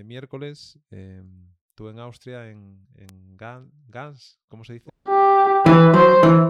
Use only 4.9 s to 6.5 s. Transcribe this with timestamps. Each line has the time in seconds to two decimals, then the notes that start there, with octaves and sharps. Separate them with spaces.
5.09 G4
5.66 E3 B4
5.93 F#3 C5
6.23 E3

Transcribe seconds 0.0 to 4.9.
miércoles. Em, tú en Austria, en, en Gans, ¿cómo se dice?